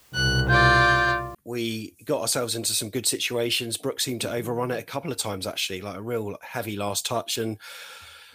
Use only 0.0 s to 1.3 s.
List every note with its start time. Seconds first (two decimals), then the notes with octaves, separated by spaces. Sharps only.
0.15 C2 B2 F#6
0.49 F4 D5 G6